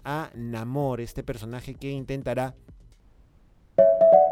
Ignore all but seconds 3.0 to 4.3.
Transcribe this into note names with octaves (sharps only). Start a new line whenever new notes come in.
C#5 E5
E5
D5 F#5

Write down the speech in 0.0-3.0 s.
a Namor, este personaje que intentará